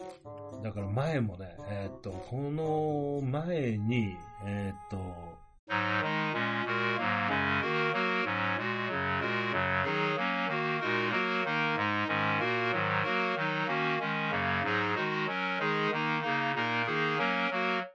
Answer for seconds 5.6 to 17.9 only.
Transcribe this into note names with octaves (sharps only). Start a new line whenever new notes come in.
G#2 F#3 D#4
D#3 G#3 D#4
A#2 G#3 C#4
A#2 G#3 F#4 A#4
G#2 F#3 A#3
F#2 C#3 G#3 C#4
D#3 A#3 F#4 A#4
F#3 A#3 F#4 A#4
G#2 F#3 C#4
A#2 G#3 F#4
F#2 C#3 F#3
A#2 G#3 F#4 A#4
F#2 C#3 F#3
D#3 F#3 D#4 G#4
F#3 A#3 C#4
D#3 A#3 F#4
A#2 G#3 D#4 F#4 A#4
F#3 A#3 F#4 A#4
D#3 A#3 D#4 A#4
G#2 G#3 D#4
G#2 D#3 G#3 C#4
A#2 A#3 F#4 A#4
G#2 D#3 F#3
F#3 A#3 F#4 A#4
D#3 F#3 D#4
D#3 A#3 C#4 F#4
D#3 G#3 C#4
F#2 C#3 F#3 A#3
G#2 F#3 D#4 G#4
D#3 G#3 D#4 F#4
F#3 C#4 A#4
D#3 G#3 D#4 G#4
D#3 A#3 D#4
C#3 A#3 D#4
A#2 A#3 D#4 A#4
D#3 A#3 D#4 G#4
F#3 A#3 C#4 A#4
F#3 A#3 F#4 A#4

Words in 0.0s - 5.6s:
ん。だから前もね、えー、っと、この前に、え、っと、